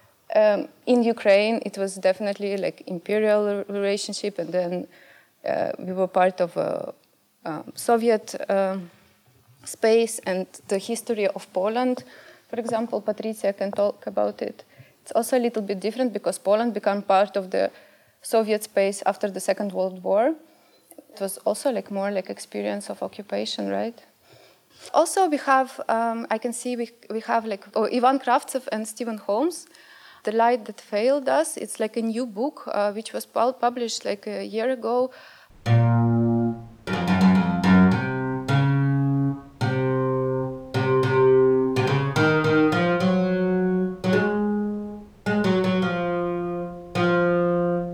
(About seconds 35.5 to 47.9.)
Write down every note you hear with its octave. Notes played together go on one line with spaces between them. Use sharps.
A#2
F#2
F2
F#2
F#2
F2
F#2
C3
C#3
C3
C3
C3
C3
C#3
D#3
D#3
F3
F#3
F#3
G#3
G#3
F#3
F#3
F3
F3